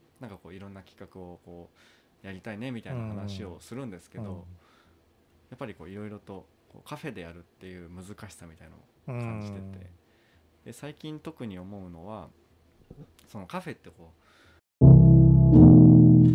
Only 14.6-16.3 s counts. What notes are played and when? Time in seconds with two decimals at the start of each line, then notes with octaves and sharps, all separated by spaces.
14.81 C2 C3 E3
15.52 E2 B2 A3 D#4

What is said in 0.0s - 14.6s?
なんかこういろんな企画をこうやりたいねみたいな話をするんですけど、やっぱりこういろいろとこうカフェでやるっていう難しさみたいなのを感じてて、で最近特に思うのはそのカフェってこ